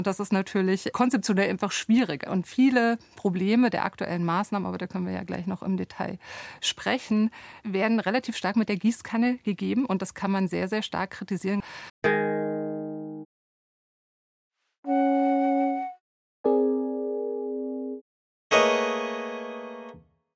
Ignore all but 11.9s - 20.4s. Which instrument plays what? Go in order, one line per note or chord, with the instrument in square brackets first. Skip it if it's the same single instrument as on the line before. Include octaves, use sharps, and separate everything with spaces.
[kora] D#3 G#3
[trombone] C#4 [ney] F#5
[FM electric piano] C4 G#4 A#4 D5 G#5
[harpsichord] A3 A#3 G#4 B4 C#5 D#5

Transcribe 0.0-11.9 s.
Und das ist natürlich konzeptionell einfach schwierig. Und viele Probleme der aktuellen Maßnahmen, aber da können wir ja gleich noch im Detail sprechen, werden relativ stark mit der Gießkanne gegeben. Und das kann man sehr, sehr stark kritisieren.